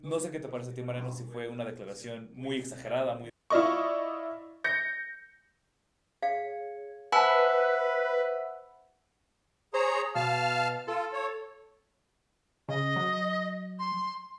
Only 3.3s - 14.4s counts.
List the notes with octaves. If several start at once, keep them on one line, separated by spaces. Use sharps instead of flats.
E4 F4 D5 D#5 C#6
G6 A#6 C#7
G#4 C#5 F5
B4 C5 E5 F#5 G#5 A5 B5 E6
G#4 C5 C#5 A#5
B2 F5 A5 F6
F4 A4
C#5
C#3 D#5
F#3
C6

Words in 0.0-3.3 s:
No sé qué te parece a ti, Mariano, si fue una declaración muy exagerada, muy